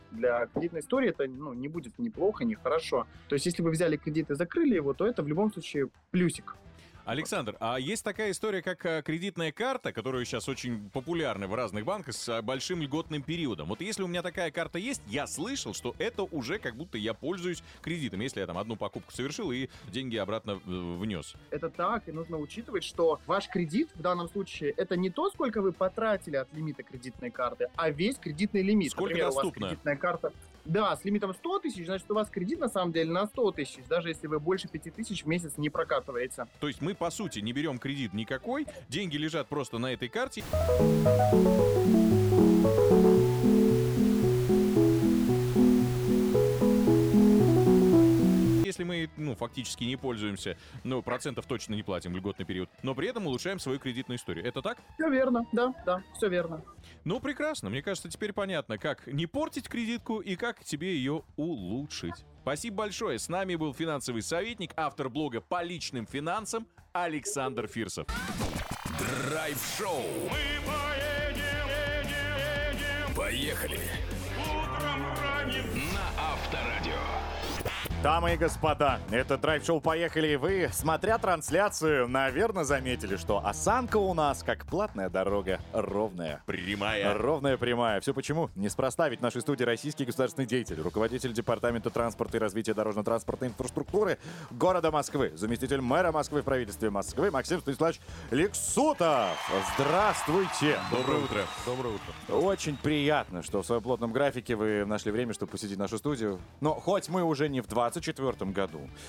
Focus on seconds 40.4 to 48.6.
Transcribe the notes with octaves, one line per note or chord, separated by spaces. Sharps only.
E2 D#5
E5
B4 D#5
D#3 A3 G#4 B4
G#2 B4 D#5
D#5 F#5
F#3 A3 F#4 A4
A4 C#5
G#2 G#4 B4
F#4
F#3 A3
E4
G#2 F#4
F#4
F#3 A3 E4 G#4
G#2 A4 C#5
G#4 B4
F#3 A3 F#4 A4
F#4 A4
B2
G#3 B3
B2
G#3 B3
B2 F#4
G#3 B3 F#4
B2 E4 G#4
G#3 B3 E4
B2 F#4
G#3 B3 F#4
B2
G#3 B3
B2 G#4 B4
G#3 B3 G#4 B4
B2 E4 G#4
G#3 B3
B2 F#4
E4
F#4
F#3 B3 F#4
F#4
B2 E4
F#3 B3
B2